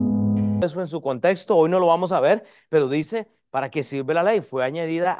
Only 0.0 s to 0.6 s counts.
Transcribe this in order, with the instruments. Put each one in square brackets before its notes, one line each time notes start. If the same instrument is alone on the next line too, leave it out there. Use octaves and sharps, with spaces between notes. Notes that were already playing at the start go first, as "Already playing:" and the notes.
Already playing: [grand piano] G#2 G#3 B3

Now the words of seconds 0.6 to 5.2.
eso en su contexto, hoy no lo vamos a ver, pero dice, ¿para qué sirve la ley? Fue añadida